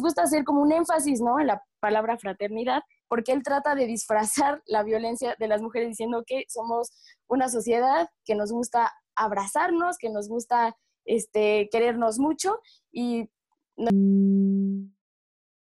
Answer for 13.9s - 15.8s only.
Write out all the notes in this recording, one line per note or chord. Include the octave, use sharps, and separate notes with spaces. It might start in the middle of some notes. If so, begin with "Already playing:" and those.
Already playing: G3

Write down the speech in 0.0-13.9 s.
gusta hacer como un énfasis, ¿no? En la palabra fraternidad, porque él trata de disfrazar la violencia de las mujeres diciendo que somos una sociedad que nos gusta abrazarnos, que nos gusta este, querernos mucho y no